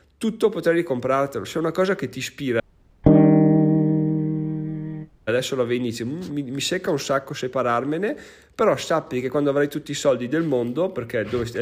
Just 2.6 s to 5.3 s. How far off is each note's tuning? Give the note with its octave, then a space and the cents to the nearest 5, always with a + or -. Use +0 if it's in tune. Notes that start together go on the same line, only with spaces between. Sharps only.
D#3 +0 G3 +0 D4 -30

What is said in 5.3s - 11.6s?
adesso la vedi, dici, mm, mi, mi, secca un sacco separarmene, però sappi che quando avrai tutti i soldi del mondo, perché è